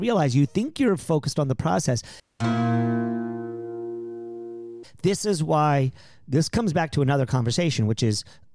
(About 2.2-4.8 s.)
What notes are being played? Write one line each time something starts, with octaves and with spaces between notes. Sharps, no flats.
A#2 E4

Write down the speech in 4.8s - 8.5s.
This is why this comes back to another conversation which is